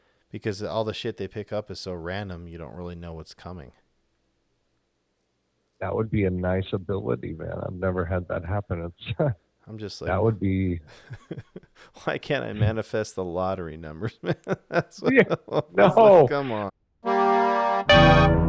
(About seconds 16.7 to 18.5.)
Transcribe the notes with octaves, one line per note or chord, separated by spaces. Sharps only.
G3 A#3
F#1 E2 D5 G5 C#6 D#6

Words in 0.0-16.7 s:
because all the shit they pick up is so random, you don't really know what's coming. That would be a nice ability, man. I've never had that happen. It's I'm just like that would be. why can't I manifest the lottery numbers, man? That's what, yeah, no, like, come on.